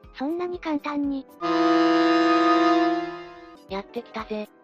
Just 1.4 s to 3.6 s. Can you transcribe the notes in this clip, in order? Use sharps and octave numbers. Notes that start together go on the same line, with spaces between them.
E3 F4 D#6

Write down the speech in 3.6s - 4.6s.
やってきたぜ。